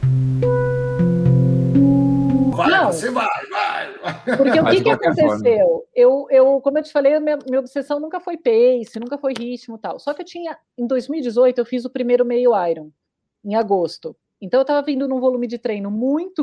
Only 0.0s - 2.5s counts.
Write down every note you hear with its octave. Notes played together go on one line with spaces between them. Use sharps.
C3
B4
F3
C3
C#4
C4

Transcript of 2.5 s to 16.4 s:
vai, não, você vai, vai. Porque o que, que aconteceu? Eu, eu, como eu te falei, minha, minha obsessão nunca foi pace, nunca foi ritmo tal. Só que eu tinha, em 2018, eu fiz o primeiro meio Iron, em agosto. Então eu estava vindo num volume de treino muito